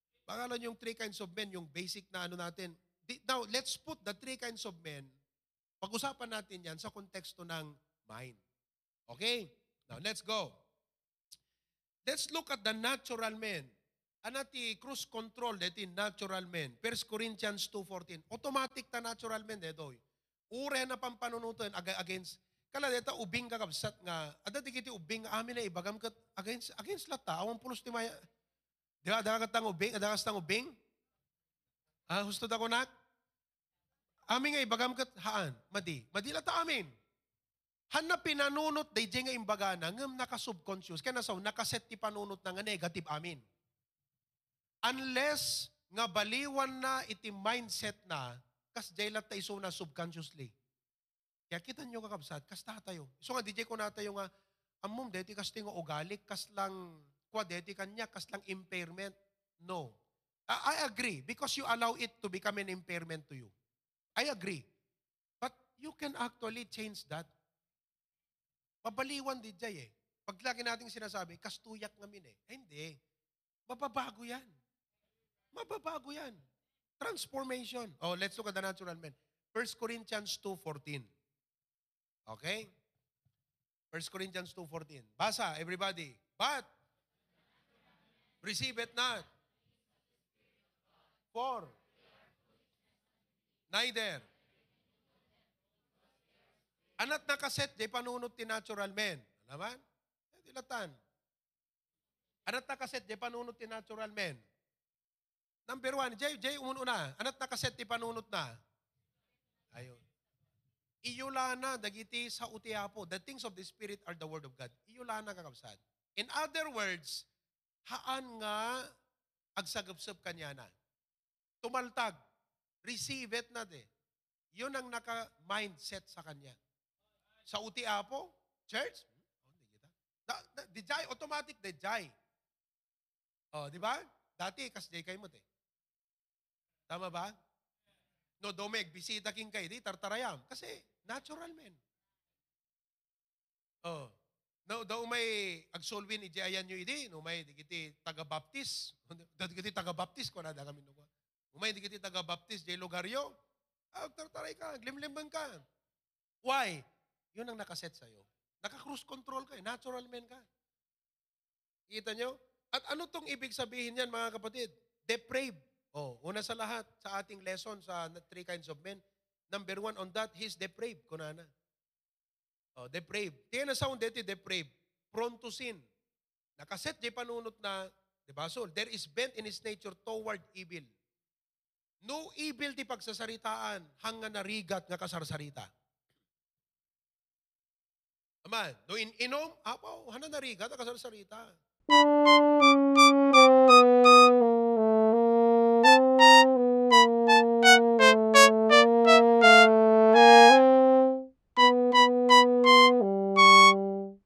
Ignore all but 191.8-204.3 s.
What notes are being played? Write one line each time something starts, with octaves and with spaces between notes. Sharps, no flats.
D4 B5
C6
C#4 D6
D6
C4 D6
B3 D#6
D#6
A#3
A3
A#3
C4 A5
A#5
B3
A#3 B5
A5
F#5
A3 C5
C#5
A#3 D5
E5
A3 F5
A#3 G#5
C4
B3 B5
B3 B5
B5
C6
G3
C#6